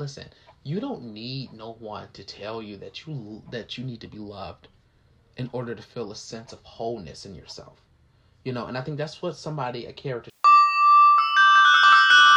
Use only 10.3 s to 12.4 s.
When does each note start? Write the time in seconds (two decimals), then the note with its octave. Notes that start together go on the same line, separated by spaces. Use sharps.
10.44 D6
11.18 E6
11.37 G6
11.55 G6
11.65 F#6
11.74 E6
11.83 D6
11.92 E6
12.10 F#6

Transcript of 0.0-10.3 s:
listen, you don't need no one to tell you that you that you need to be loved in order to feel a sense of wholeness in yourself. You know, and I think that's what somebody, a character,